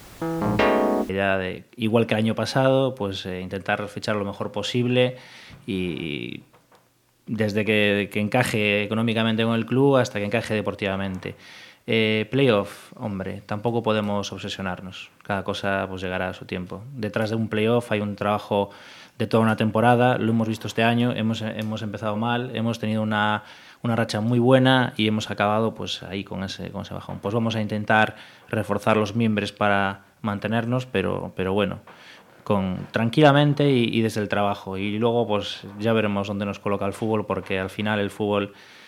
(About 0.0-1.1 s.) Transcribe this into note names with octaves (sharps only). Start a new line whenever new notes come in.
E3
A#1 G#2
G#3 A3 B3 C#4 D#4 F#4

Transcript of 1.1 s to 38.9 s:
idea de, igual que el año pasado, pues eh, intentar fichar lo mejor posible y desde que encaje económicamente con el club hasta que encaje deportivamente. Eh, playoff, hombre, tampoco podemos obsesionarnos. Cada cosa pues llegará a su tiempo. Detrás de un playoff hay un trabajo de toda una temporada, lo hemos visto este año, hemos, hemos empezado mal, hemos tenido una, una racha muy buena y hemos acabado pues ahí con ese, con ese bajón. Pues vamos a intentar reforzar los miembros para mantenernos, pero, pero bueno, con, tranquilamente y, y desde el trabajo. Y luego pues ya veremos dónde nos coloca el fútbol, porque al final el fútbol